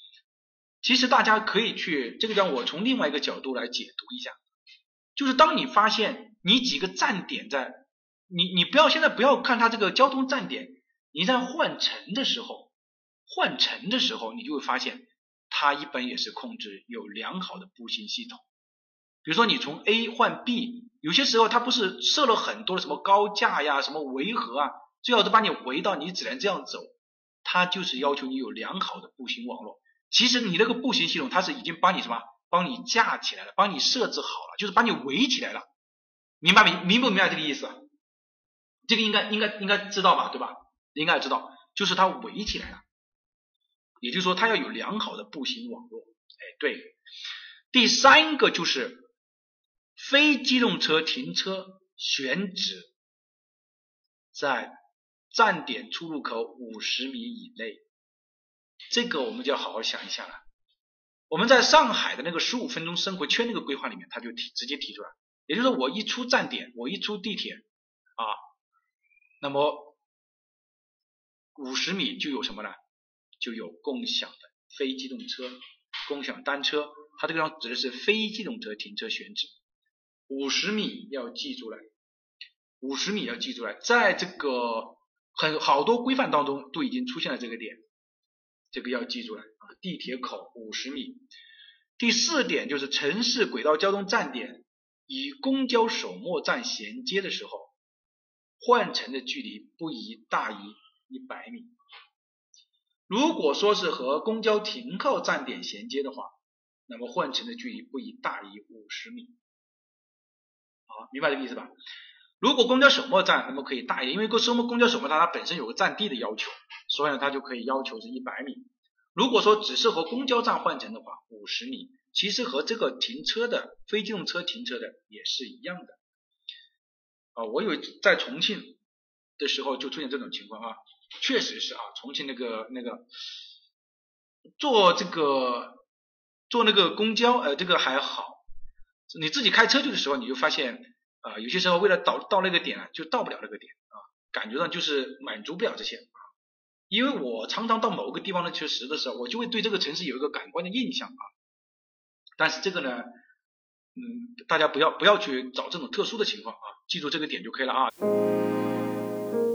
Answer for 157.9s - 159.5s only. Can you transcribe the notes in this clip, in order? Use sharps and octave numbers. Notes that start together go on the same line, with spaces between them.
A#2 F3 G#3 C4 D#4
A#3